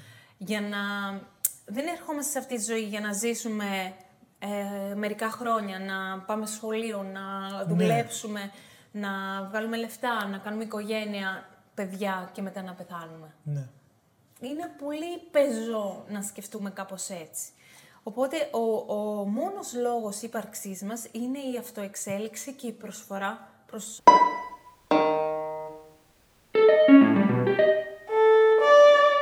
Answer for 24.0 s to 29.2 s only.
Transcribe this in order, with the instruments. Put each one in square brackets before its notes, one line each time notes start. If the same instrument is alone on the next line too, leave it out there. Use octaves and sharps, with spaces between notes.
[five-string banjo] B5
D#3
[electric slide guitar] A4
D#5
C#4
A2
G3
B2
G4
D#5
[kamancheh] A4
D5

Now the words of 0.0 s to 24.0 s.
Για να... Δεν ερχόμαστε σε αυτή τη ζωή για να ζήσουμε ε, μερικά χρόνια, να πάμε σχολείο, να δουλέψουμε, να βγάλουμε λεφτά, να κάνουμε οικογένεια, παιδιά και μετά να πεθάνουμε. Ναι. Είναι πολύ πεζό να σκεφτούμε κάπως έτσι. Οπότε ο, ο μόνος λόγος ύπαρξής μας είναι η αυτοεξέλιξη και η προσφορά προς τους